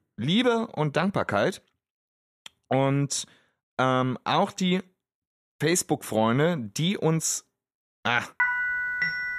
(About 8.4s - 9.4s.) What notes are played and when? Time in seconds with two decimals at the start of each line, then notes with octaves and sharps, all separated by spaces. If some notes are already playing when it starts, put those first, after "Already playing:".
Already playing: B5 F#6 B6
9.02 B6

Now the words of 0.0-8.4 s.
Liebe und Dankbarkeit. Und ähm, auch die Facebook-Freunde, die uns ah,